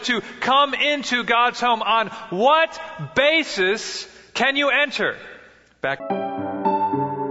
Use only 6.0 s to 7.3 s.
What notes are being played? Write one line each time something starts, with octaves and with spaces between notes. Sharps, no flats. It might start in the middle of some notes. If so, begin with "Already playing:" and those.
Already playing: C#4 E5
G3 G5
G2
G3 A5
C#3